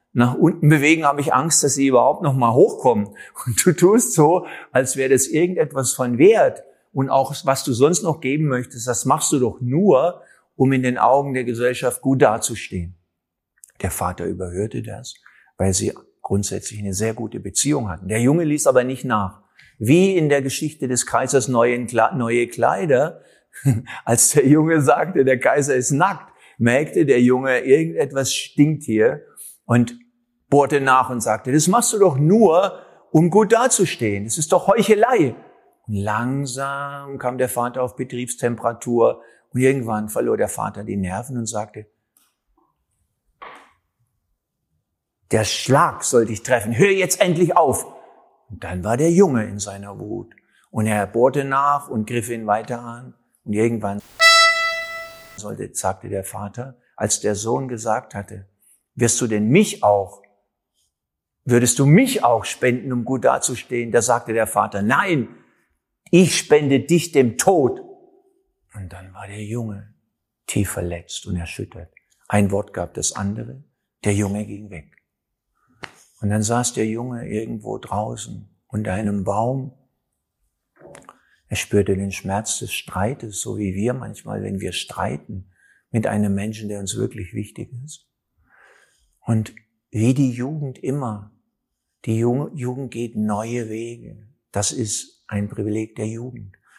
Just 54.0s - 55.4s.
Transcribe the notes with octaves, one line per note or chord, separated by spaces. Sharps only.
E5